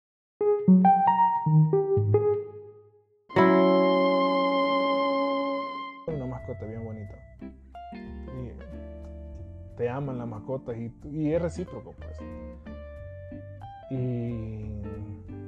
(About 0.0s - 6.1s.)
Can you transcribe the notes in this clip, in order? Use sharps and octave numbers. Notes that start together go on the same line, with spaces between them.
G#4
F#3
G5
A#5
D#3
G4
G#2
G#4
F#3 C#4 E4 C6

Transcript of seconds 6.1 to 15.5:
una mascota bien bonita. Te aman las mascotas y, y es recíproco, pues. Y,